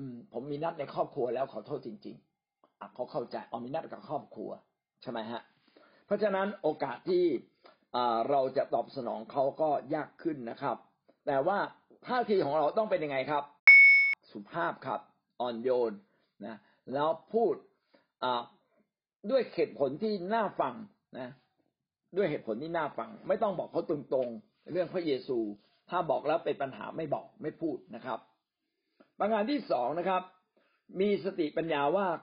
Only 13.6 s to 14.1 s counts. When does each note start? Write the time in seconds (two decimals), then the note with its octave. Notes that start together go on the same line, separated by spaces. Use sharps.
13.67 C#7